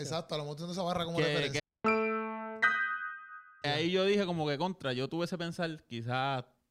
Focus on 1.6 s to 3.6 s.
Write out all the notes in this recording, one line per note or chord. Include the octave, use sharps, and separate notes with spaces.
A3 E6 D7
D#6 F#6 G6 A#6 B6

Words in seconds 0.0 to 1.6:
Exacto, a lo mejor usando esa barra como que, referencia.